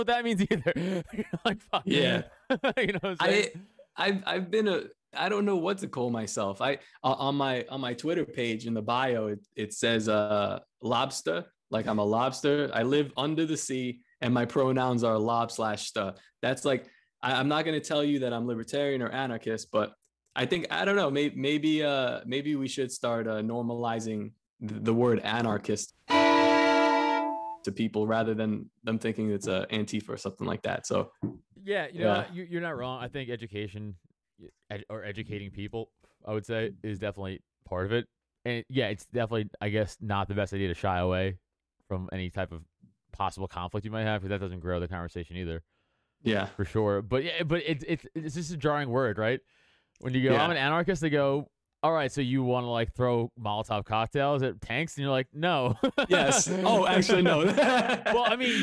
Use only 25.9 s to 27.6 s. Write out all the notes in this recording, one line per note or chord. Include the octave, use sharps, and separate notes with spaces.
D4 E4 A#4 A5 B5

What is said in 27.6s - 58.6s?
to people rather than them thinking it's a antifa or something like that. So yeah, you know, yeah. you're not wrong. I think education or educating people, I would say, is definitely part of it. And yeah, it's definitely, I guess, not the best idea to shy away from any type of possible conflict you might have because that doesn't grow the conversation either. Yeah, for sure. But yeah, but it's it's it's just a jarring word, right? When you go, yeah. I'm an anarchist. They go, all right, so you want to like throw Molotov cocktails at tanks, and you're like, no. yes. Oh, actually, no. well, I mean,